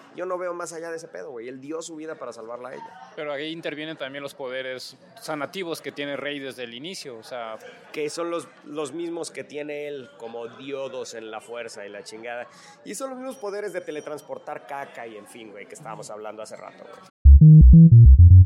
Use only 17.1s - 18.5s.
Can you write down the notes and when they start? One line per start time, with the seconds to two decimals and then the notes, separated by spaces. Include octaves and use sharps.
17.25 C#2
17.41 D#3
17.61 B1
17.73 E3
17.92 A#2
18.05 C2
18.19 F2
18.30 F#2